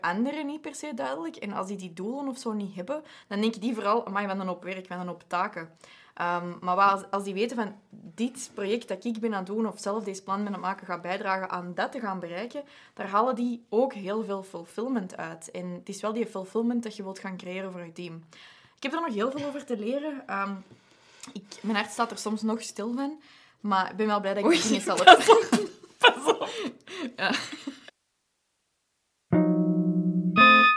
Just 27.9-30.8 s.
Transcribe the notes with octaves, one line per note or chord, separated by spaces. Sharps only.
F3 F#3 D#4
A3 C4 D#6 A6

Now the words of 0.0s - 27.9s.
anderen niet per se duidelijk. En als die die doelen of zo niet hebben, dan denken die vooral, amai, van een op werk, van een op taken. Ehm, maar als, als die weten van dit project dat ik ben aan het doen of zelf deze plan ben aan het maken gaat bijdragen aan dat te gaan bereiken, daar halen die ook heel veel fulfillment uit. En het is wel die fulfillment dat je wilt gaan creëren voor je team. Ik heb er nog heel veel over te leren. Ehm, ik, mijn hart staat er soms nog stil van. Maar ik ben wel blij dat ik Oei, dingen zelf... Pas op. Ja.